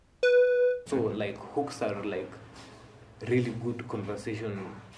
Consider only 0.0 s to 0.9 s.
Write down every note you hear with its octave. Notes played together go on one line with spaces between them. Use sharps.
B4